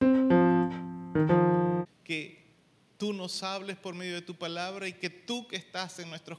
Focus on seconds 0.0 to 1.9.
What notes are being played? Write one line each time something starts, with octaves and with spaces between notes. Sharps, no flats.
C4
F3
D#3
F3